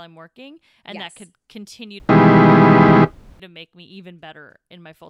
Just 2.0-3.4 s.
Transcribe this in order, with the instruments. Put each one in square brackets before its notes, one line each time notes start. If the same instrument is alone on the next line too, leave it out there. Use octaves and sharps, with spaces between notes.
[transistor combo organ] B2 D#3 E3 G3 G#3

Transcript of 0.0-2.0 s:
I'm working, and Yes. that could continue